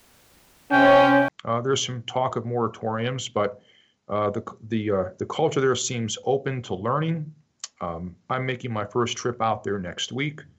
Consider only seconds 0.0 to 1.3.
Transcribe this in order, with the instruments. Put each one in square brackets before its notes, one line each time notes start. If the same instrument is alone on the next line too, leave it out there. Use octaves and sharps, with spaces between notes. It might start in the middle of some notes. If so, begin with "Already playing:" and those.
[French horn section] C3 C#4 [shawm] G5